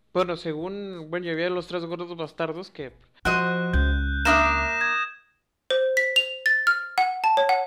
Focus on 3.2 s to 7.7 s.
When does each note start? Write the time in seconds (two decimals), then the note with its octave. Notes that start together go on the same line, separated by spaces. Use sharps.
3.25 F3 F#4 C5 D#5 F#6
3.73 C#2 G6
4.25 A#3 D4 E5 D#6 A#6 E7
4.81 G#6
5.70 C5
5.97 B6
6.16 F7
6.46 A6
6.67 F6
6.98 F#5
7.24 A5
7.37 C#5
7.49 F#5